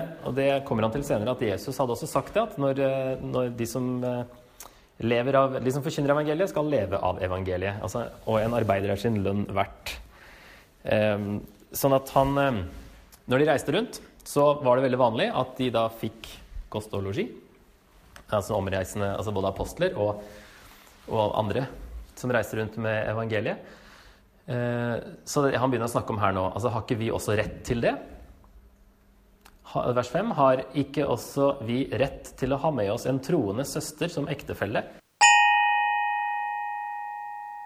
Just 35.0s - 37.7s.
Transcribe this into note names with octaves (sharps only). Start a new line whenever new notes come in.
G#5 A#5 A#6 D#7 F#7